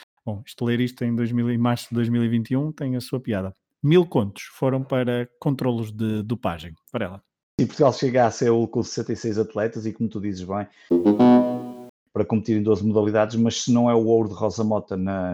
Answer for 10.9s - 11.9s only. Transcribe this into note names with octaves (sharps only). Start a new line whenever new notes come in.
F2
G#2
B2